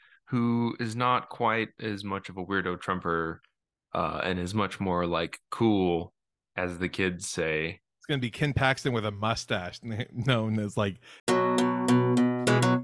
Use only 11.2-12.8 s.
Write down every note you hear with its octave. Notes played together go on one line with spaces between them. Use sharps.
B2 F#3
B2
B2
B2
B2 E3 G#3
F#3